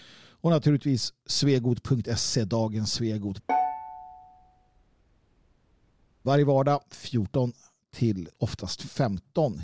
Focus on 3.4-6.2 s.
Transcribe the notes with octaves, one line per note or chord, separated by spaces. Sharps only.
F#5 A5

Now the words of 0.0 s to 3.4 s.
Och naturligtvis svegot.se, dagens Svegot.